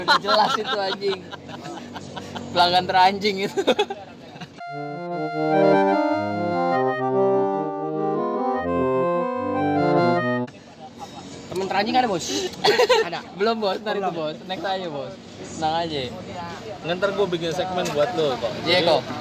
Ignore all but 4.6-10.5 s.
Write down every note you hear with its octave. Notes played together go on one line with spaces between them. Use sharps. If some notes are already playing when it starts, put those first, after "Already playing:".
Already playing: F5
D3
F3
D#3 F5
D#3
G3 G5
F5
D4 G5
G5
D#4 F5
G#2
F3
C4
C3 D#5
D#5
C3
G4
G3 G4
D4
D#3
D#3
G#3 G4
B3 F4
C4 G4
G4
F2 D#5
C5
C3
F3
B3
G2
D3 G5
F3 F5
B2 F5
B2 D#5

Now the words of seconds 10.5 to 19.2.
Temen teranjing ada, Bos. Ada. Belum bos, ntar itu bos. Next aja bos. Tenang aja. ntar gue bikin segmen buat lo kok Iya, kok.